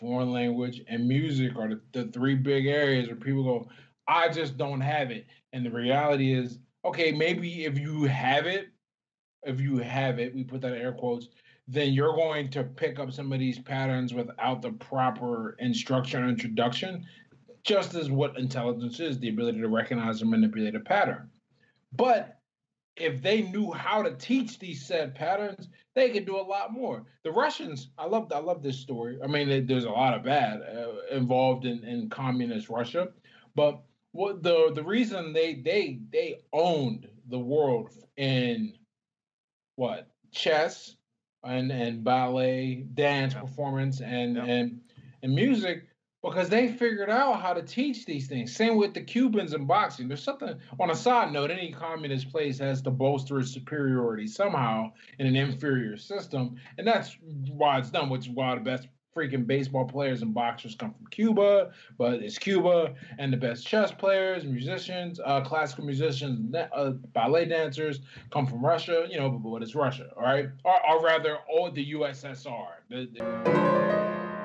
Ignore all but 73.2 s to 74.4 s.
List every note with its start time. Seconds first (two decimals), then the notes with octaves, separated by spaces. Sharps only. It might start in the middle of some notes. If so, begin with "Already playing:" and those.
Already playing: A#2 F#3 C#5
73.45 D3 F3 G#3 B4
73.55 C5
73.65 C#5
73.75 D5
73.90 D#5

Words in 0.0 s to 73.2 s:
foreign language, and music are the, the three big areas where people go, I just don't have it. And the reality is, okay, maybe if you have it if you have it, we put that air quotes, then you're going to pick up some of these patterns without the proper instruction or introduction, just as what intelligence is the ability to recognize and manipulate a pattern. But if they knew how to teach these said patterns, they could do a lot more. The Russians, I love, I love this story. I mean, there's a lot of bad uh, involved in, in communist Russia, but what the the reason they they they owned the world in what chess and and ballet, dance yeah. performance, and yeah. and and music because they figured out how to teach these things. Same with the Cubans in boxing. There's something on a side note, any communist place has to bolster its superiority somehow in an inferior system. And that's why it's done, which is why the best freaking baseball players and boxers come from Cuba, but it's Cuba and the best chess players, musicians, uh, classical musicians, uh, ballet dancers come from Russia. You know, but, it's Russia, all right, or, or rather, all the USSR,